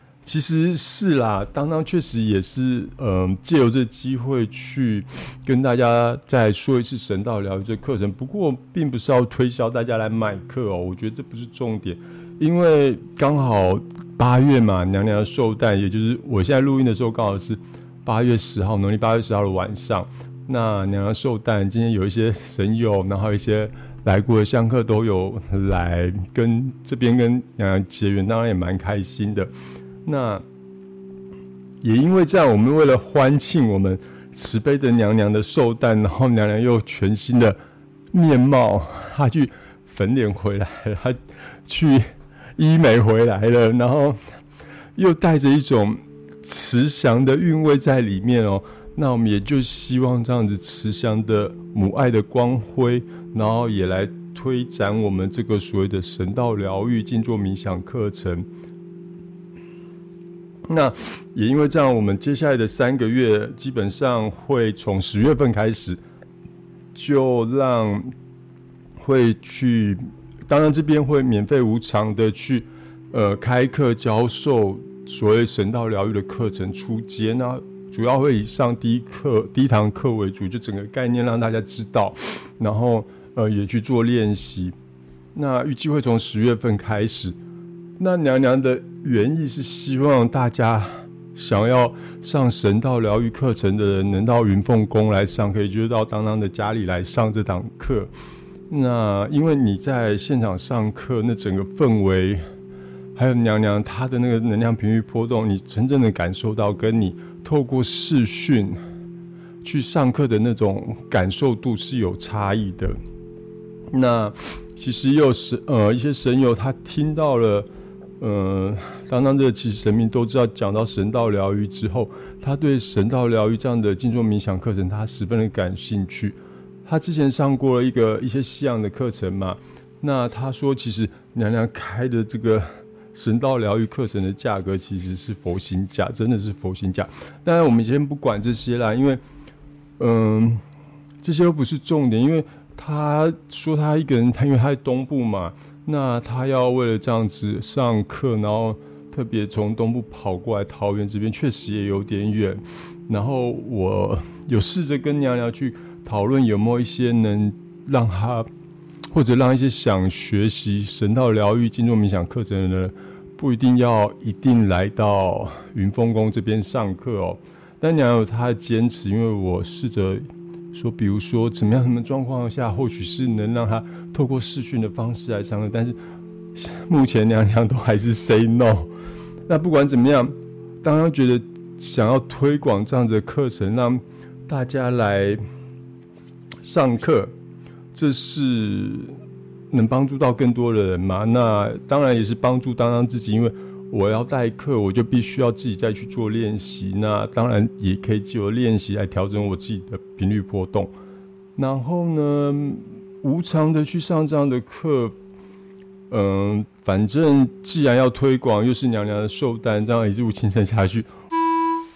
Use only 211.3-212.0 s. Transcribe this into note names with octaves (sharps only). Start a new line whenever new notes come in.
E4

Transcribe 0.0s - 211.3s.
其实是啦，当当确实也是，嗯，借由这机会去跟大家再说一次神道疗愈这课程。不过，并不是要推销大家来买课哦，我觉得这不是重点，因为刚好八月嘛，娘娘的寿诞，也就是我现在录音的时候，刚好是八月十号，农历八月十号的晚上。那娘娘寿诞，今天有一些神友，然后一些。来过的香客都有来跟这边跟娘娘结缘，当然也蛮开心的。那也因为这样，我们为了欢庆我们慈悲的娘娘的寿诞，然后娘娘又全新的面貌，她去粉脸回来，她去医美回来了，然后又带着一种慈祥的韵味在里面哦。那我们也就希望这样子慈祥的母爱的光辉，然后也来推展我们这个所谓的神道疗愈静坐冥想课程。那也因为这样，我们接下来的三个月基本上会从十月份开始，就让会去，当然这边会免费无偿的去呃开课教授所谓神道疗愈的课程初阶那。主要会以上第一课、第一堂课为主，就整个概念让大家知道，然后呃也去做练习。那预计会从十月份开始。那娘娘的原意是希望大家想要上神道疗愈课程的人，能到云凤宫来上，可以就到当当的家里来上这堂课。那因为你在现场上课，那整个氛围。还有娘娘她的那个能量频率波动，你真正的感受到，跟你透过视讯去上课的那种感受度是有差异的。那其实又是呃一些神友他听到了，呃，当当这其实神明都知道，讲到神道疗愈之后，他对神道疗愈这样的静坐冥想课程，他十分的感兴趣。他之前上过了一个一些西洋的课程嘛，那他说其实娘娘开的这个。神道疗愈课程的价格其实是佛心价，真的是佛心价。当然，我们先不管这些啦，因为，嗯，这些都不是重点。因为他说他一个人，他因为他在东部嘛，那他要为了这样子上课，然后特别从东部跑过来桃园这边，确实也有点远。然后我有试着跟娘娘去讨论，有没有一些能让他。或者让一些想学习神道疗愈、静坐冥想课程的人，不一定要一定来到云峰宫这边上课哦。但娘有她的坚持，因为我试着说，比如说怎么样、什么状况下，或许是能让他透过视讯的方式来上课。但是 目前娘娘都还是 say no。那不管怎么样，当然觉得想要推广这样子的课程，让大家来上课。这是能帮助到更多的人吗？那当然也是帮助当当自己，因为我要代课，我就必须要自己再去做练习。那当然也可以借由练习来调整我自己的频率波动。然后呢，无偿的去上这样的课，嗯，反正既然要推广，又是娘娘的寿诞，这样一路亲身下去，